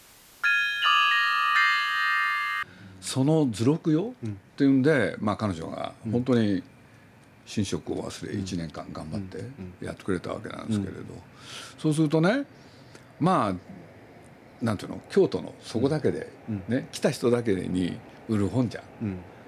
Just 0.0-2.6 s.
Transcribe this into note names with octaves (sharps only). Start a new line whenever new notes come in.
F6 G#6 A6 D#7
D6 D#6 F6 A6 F7 F#7
A#6
F6 G6 A6 A#6 C7